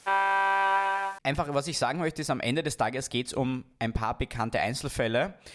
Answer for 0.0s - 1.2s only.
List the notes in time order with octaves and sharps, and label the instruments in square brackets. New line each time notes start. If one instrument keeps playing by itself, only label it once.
[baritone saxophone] G3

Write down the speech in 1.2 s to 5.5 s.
Einfach, was ich sagen möchte, ist, am Ende des Tages geht es um ein paar bekannte Einzelfälle.